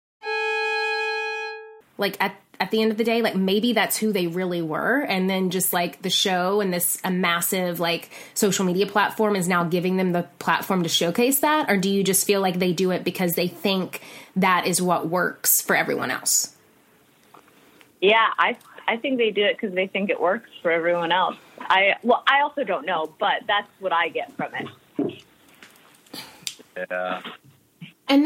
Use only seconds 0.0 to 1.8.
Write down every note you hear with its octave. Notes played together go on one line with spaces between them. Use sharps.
A4 G#5